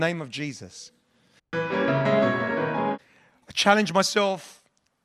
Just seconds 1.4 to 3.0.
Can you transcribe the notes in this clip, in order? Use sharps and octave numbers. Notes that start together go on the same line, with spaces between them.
E3 B4
G3 A#3 C#4
C#3 E5
G#3 C#4 E5
B2 C#5
A#3 C#4
A#4
D#3 B4
G#3 C#4 G#5